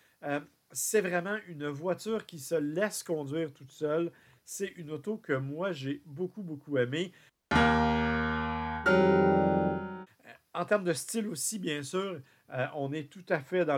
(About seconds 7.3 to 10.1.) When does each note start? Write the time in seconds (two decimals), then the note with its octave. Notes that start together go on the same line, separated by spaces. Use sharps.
7.51 D#2 A#3
8.86 F2 D#3 F#3 G3 F6